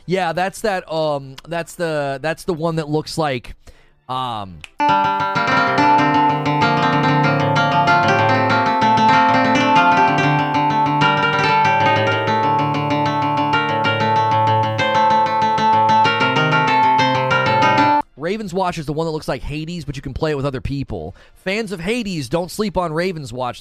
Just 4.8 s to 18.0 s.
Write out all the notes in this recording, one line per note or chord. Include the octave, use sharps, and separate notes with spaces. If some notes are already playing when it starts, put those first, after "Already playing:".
Already playing: D4
G3
G3
G3
G3 A#3
G3 C4
A#3
C3
G3 D4
D3 C4
D3
D3
D3
F3 A#3
F3
C4
D3
C4
D3
A2 A#3
A2
A2 A#3
F3
A3 F4
A2
G4
A2
C4
A3
A3 A#3
A3
A#2 A3
A3
A3 A#3 C4
A#2
C4
A3
D4
A3
F3 F4
A3
G4
D3
G4
D3
D3
D3
A3
D3
G3 A#4
G3
A#4
G3
G4 A4
G3
A2 G4
A2
D#4
A2
A2 A#4
A3
D3
D3
D3
D3
A3
D3
D3
A3 A#4
A2
A2 A#4
A3
A3
A2
A2
A2
A2 C5
A3
A3
A3
A3
A3
A2
A3
A3 A#4
C3 A#4
D#3 A#4
A3 A#4
C3 A4
C3
C3 C5
C3
G3 A#4
A2 A4
G3 D#4
G3 D4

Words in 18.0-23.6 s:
Ravenswatch is the one that looks like Hades, but you can play it with other people. Fans of Hades, don't sleep on Ravenswatch.